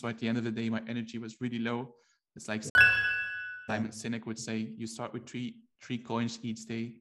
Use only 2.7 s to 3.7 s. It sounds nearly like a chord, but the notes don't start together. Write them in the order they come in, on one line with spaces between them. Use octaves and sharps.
F#6 G#6 E7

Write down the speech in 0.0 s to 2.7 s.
So at the end of the day my energy was really low. It's like yeah.